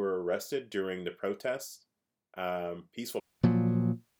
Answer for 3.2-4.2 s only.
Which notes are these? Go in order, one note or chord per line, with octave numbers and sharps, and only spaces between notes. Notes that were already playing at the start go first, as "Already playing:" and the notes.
A#2 F3 F#3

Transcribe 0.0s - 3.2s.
were arrested during the protests, um, peaceful